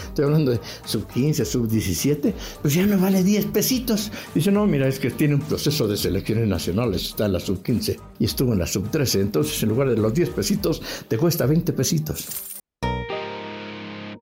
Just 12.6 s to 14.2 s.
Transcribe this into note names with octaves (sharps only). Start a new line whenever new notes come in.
B1 A#4
G#2 F3 G4 D#5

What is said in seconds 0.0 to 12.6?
estoy hablando de sub 15, sub 17, pues ya me vale 10 pesitos. Dice, no, mira, es que tiene un proceso de selecciones nacionales, está en la sub 15 y estuvo en la sub 13, entonces en lugar de los 10 pesitos, te cuesta 20 pesitos.